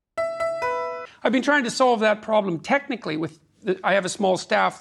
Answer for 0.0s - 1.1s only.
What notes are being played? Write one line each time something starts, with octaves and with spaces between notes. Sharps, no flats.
E5
E5
B4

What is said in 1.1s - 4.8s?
I've been trying to solve that problem technically with, the, I have a small staff